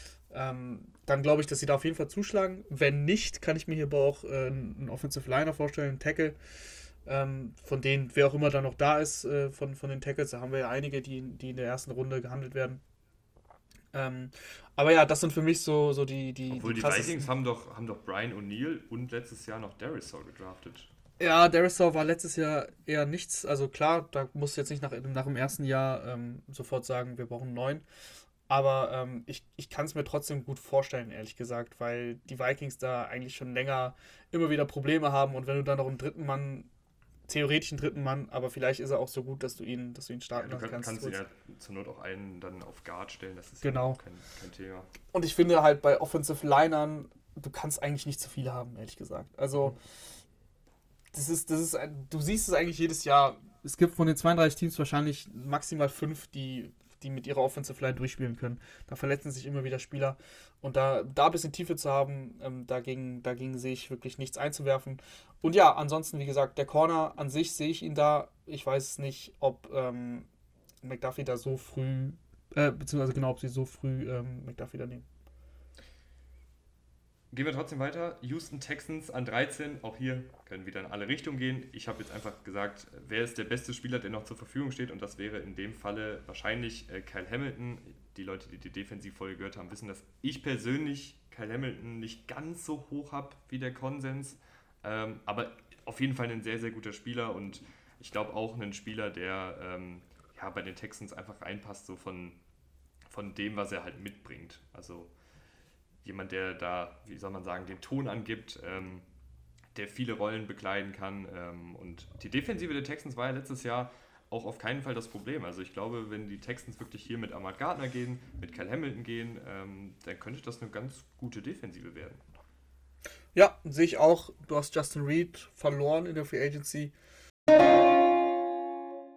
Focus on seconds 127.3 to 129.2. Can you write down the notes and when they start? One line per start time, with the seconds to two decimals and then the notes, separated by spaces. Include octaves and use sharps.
127.48 D#4
127.59 C#4 F4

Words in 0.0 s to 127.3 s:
ähm, dann glaube ich, dass sie da auf jeden Fall zuschlagen. Wenn nicht, kann ich mir hier aber auch äh, einen Offensive Liner vorstellen, einen Tackle. Ähm, von denen, wer auch immer da noch da ist, äh, von, von den Tackles, da haben wir ja einige, die, die in der ersten Runde gehandelt werden. Ähm, aber ja, das sind für mich so, so die, die. Obwohl die, die Vikings haben doch, haben doch Brian O'Neill und letztes Jahr noch Darius gedraftet. Ja, Darisaw war letztes Jahr eher nichts. Also klar, da musst du jetzt nicht nach, nach dem ersten Jahr ähm, sofort sagen, wir brauchen einen neuen. Aber ähm, ich, ich kann es mir trotzdem gut vorstellen, ehrlich gesagt, weil die Vikings da eigentlich schon länger immer wieder Probleme haben und wenn du dann noch einen dritten Mann, theoretisch einen dritten Mann, aber vielleicht ist er auch so gut, dass du ihn, dass du ihn starten Ja, du kannst. kannst ihn ja zur Not auch einen dann auf Guard stellen, das ist Genau. ja kein, kein Thema. Und ich finde halt bei Offensive Linern, du kannst eigentlich nicht zu viele haben, ehrlich gesagt. Also, das ist, das ist, ein, du siehst es eigentlich jedes Jahr. Es gibt von den 32 Teams wahrscheinlich maximal fünf, die, die mit ihrer Offensive Line durchspielen können. Da verletzen sich immer wieder Spieler. Und da, da ein bisschen Tiefe zu haben, ähm, dagegen, dagegen sehe ich wirklich nichts einzuwerfen. Und ja, ansonsten, wie gesagt, der Corner an sich sehe ich ihn da. Ich weiß nicht, ob ähm, McDuffie da so früh, äh, beziehungsweise genau, ob sie so früh ähm, McDuffie da nehmen. Gehen wir trotzdem weiter. Houston Texans an 13. Auch hier können wieder in alle Richtungen gehen. Ich habe jetzt einfach gesagt, wer ist der beste Spieler, der noch zur Verfügung steht? Und das wäre in dem Falle wahrscheinlich äh, Kyle Hamilton. Die Leute, die die Defensivfolge gehört haben, wissen, dass ich persönlich Kyle Hamilton nicht ganz so hoch habe wie der Konsens. Ähm, aber auf jeden Fall ein sehr, sehr guter Spieler und ich glaube auch ein Spieler, der ähm, ja, bei den Texans einfach reinpasst, so von, von dem, was er halt mitbringt. Also jemand, der da, wie soll man sagen, den Ton angibt, ähm, der viele Rollen bekleiden kann. Ähm, und die Defensive der Texans war ja letztes Jahr auch auf keinen Fall das Problem. Also ich glaube, wenn die Texans wirklich hier mit Ahmad Gardner gehen, mit Cal Hamilton gehen, ähm, dann könnte das eine ganz gute Defensive werden. Ja, sehe ich auch. Du hast Justin Reed verloren in der Free Agency.